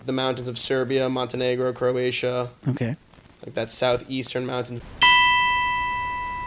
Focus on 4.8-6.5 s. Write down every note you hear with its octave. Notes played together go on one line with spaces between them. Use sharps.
B5 B6 E7 G7